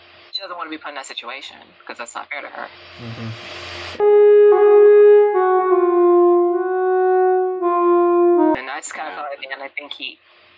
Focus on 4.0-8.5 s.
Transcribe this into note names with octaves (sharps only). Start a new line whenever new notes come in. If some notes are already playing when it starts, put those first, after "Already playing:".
Already playing: G#4
F#4
G#4
F#4
F#4
F4
F#4
F4
D#4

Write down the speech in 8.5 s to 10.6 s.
And I just kind of Yeah. the end, I think he